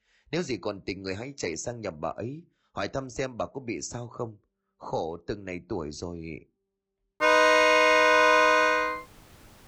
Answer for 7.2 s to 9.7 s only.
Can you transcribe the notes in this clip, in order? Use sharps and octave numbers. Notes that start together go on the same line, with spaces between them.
D#4 B4 C6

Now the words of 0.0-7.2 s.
Nếu gì còn tình người hãy chạy sang nhà bà ấy, hỏi thăm xem bà có bị sao không. Khổ từng này tuổi rồi...